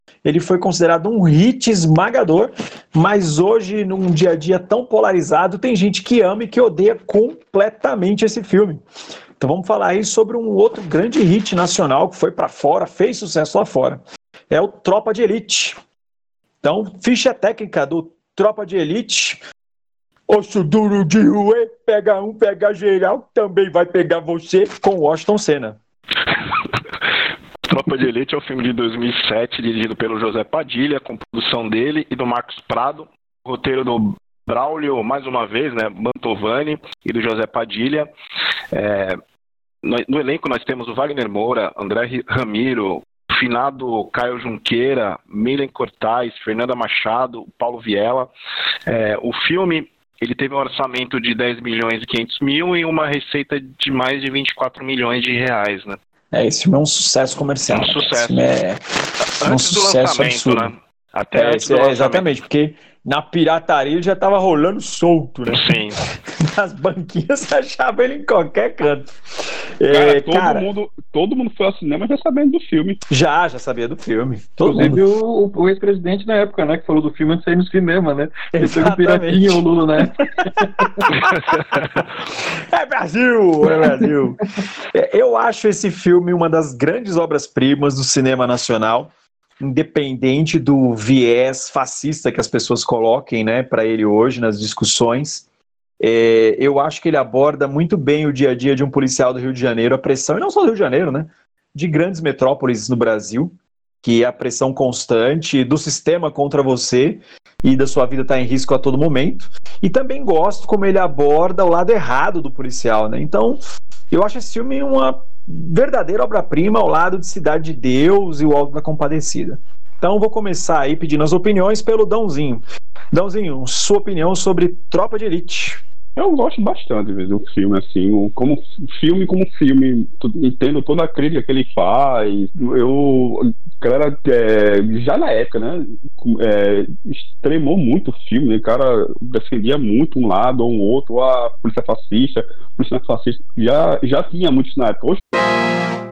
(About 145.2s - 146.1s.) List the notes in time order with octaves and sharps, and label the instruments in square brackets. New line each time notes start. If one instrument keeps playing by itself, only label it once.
[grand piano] A#2 G3 [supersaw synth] F3 A#3 [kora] C5 D#5 [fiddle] E5 G#5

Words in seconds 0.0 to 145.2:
ele foi considerado um hit esmagador, mas hoje, num dia a dia tão polarizado, tem gente que ama e que odeia completamente esse filme. Então vamos falar aí sobre um outro grande hit nacional que foi para fora, fez sucesso lá fora. É o Tropa de Elite. Então, ficha técnica do Tropa de Elite. Osso duro de ruê, pega um, pega geral, também vai pegar você com Washington Senna. Tropa de Elite é um filme de 2007, dirigido pelo José Padilha, com produção dele e do Marcos Prado, roteiro do Braulio, mais uma vez, né, Mantovani e do José Padilha. É, no, no, elenco nós temos o Wagner Moura, André Ramiro, finado Caio Junqueira, Milen Cortais, Fernanda Machado, Paulo Viela. É, o filme ele teve um orçamento de 10 milhões e 500 mil e uma receita de mais de 24 milhões de reais, né? É, esse filme é um sucesso comercial. Um sucesso. É um antes do sucesso lançamento, absurdo. né? Até É, é, exatamente, porque na pirataria ele já tava rolando solto, né? Sim. Nas banquinhas você achava ele em qualquer canto. Cara, É, todo, cara, Mundo, todo mundo foi ao cinema já sabendo do filme. já, já sabia do filme. Todo Inclusive mundo. o, o ex-presidente na época, né, que falou do filme antes de sair no cinema, né? Ele foi o. Piratinha, o Lula, né? É Brasil! É Brasil! É, Eu acho esse filme uma das grandes obras-primas do cinema nacional, independente do viés fascista que as pessoas coloquem né, para ele hoje nas discussões. É, eu acho que ele aborda muito bem o dia a dia de um policial do Rio de Janeiro, a pressão, e não só do Rio de Janeiro, né? De grandes metrópoles no Brasil, que é a pressão constante do sistema contra você e da sua vida estar em risco a todo momento. E também gosto como ele aborda o lado errado do policial, né? Então, eu acho esse filme uma verdadeira obra-prima ao lado de Cidade de Deus e o Alto da Compadecida. Então, vou começar aí pedindo as opiniões pelo Dãozinho. Dãozinho, sua opinião sobre Tropa de Elite. Eu gosto bastante do filme, assim, como filme, como filme, entendo toda a crítica que ele faz. Eu, cara, é, já na época, né, é, extremou muito o filme, né, o cara defendia muito um lado ou um outro, ou a polícia fascista, a polícia fascista, já, já tinha muito isso na época, hoje